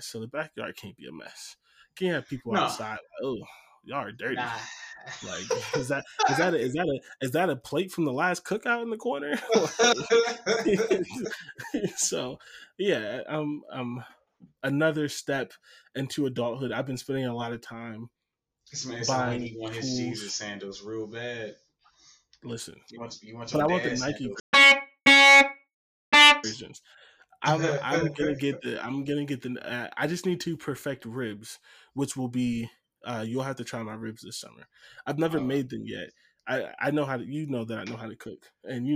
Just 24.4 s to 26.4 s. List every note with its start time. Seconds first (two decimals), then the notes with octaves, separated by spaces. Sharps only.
24.54 C#4
25.07 C#4
26.13 D4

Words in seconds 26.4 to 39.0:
versions i'm i'm gonna get the i'm gonna get the uh, i just need to perfect ribs which will be uh you'll have to try my ribs this summer i've never Oh. made them yet I, I know how to you know that I know how to cook and you